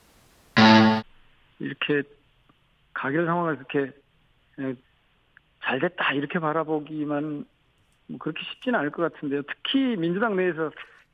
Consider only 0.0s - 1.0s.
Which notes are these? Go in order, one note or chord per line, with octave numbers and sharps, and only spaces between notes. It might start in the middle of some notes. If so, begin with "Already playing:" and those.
A2